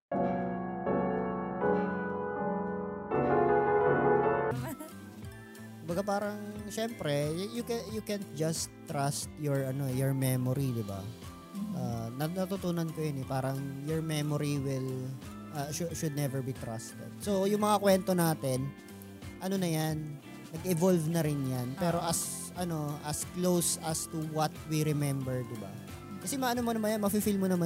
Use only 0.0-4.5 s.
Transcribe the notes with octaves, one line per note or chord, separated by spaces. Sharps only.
C#2 B2 F#3 C#4 C#5 F5
C#2 B2 F#3 C#4 A4 C#5
F#2 D3 G#3 D4 G#4 B4
F#2 D3 G#3 D4
D2 C#3 F3 B3 D4 F#4 A4
F#4
F4 G#4
G#4 B4
G#4 B4
B4
D2 C#3 F3 B3 D4 F#4 A4
G#4 B4
A4 C#5